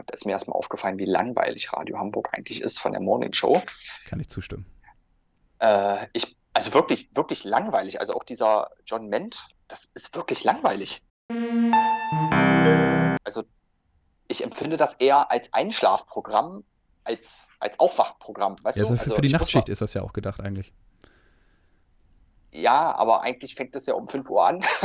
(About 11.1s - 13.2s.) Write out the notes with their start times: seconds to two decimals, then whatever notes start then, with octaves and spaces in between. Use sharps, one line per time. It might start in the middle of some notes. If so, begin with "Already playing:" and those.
11.30 A#3
11.73 A5
12.12 D#3
12.31 C2 E3
12.65 A#4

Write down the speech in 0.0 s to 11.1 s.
Da ist mir erstmal aufgefallen, wie langweilig Radio Hamburg eigentlich ist von der Morning Show. Kann ich zustimmen. Äh, ich, also wirklich, wirklich langweilig. Also auch dieser John Ment, das ist wirklich langweilig.